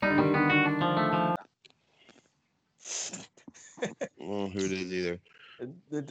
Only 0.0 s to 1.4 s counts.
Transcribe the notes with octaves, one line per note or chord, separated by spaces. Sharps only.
G3 D#4
D3
D#3 G3
D3 B3
D3 F#4
D4
F3
A3
F3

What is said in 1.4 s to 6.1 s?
not. I don't know who it is either. It, it,